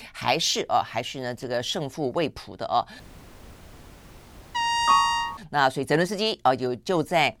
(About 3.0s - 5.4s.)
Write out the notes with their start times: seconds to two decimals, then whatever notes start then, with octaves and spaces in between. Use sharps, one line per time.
4.56 A#5
4.88 A5 C#6 D#6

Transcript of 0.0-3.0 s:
还是呃，还是呢，这个胜负未卜的哦。